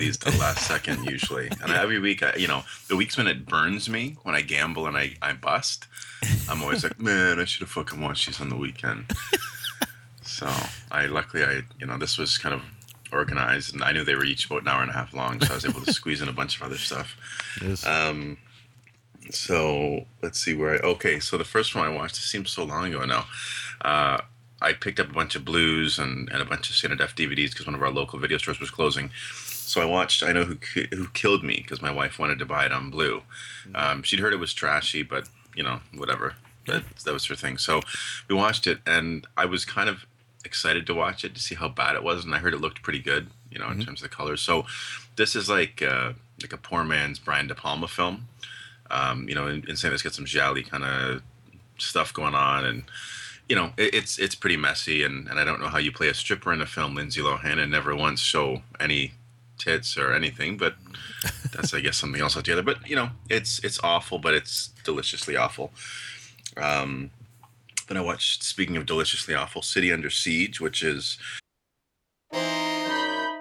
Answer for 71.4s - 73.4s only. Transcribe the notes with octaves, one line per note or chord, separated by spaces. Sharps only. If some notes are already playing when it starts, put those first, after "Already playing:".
E3 C4 D#4 A#5 C6
F#2 B5 G6